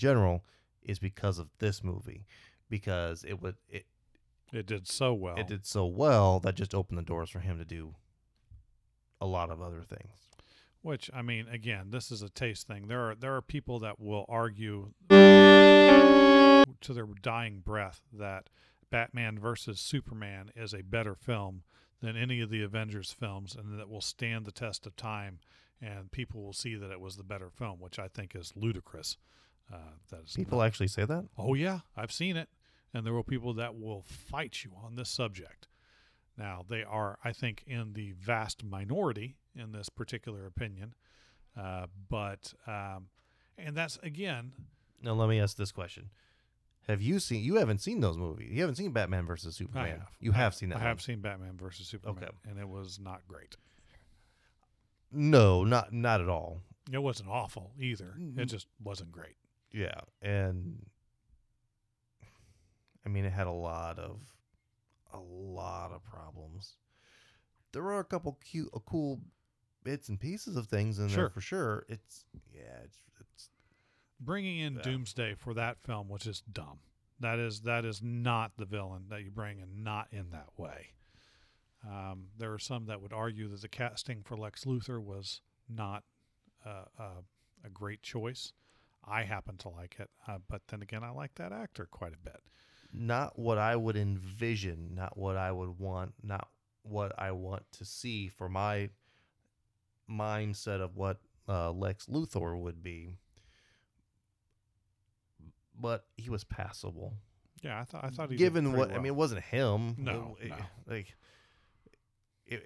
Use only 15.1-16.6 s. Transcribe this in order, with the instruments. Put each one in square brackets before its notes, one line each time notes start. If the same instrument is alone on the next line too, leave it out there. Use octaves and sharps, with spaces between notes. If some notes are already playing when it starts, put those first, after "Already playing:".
Already playing: [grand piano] G3 [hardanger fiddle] D4
[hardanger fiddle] C#4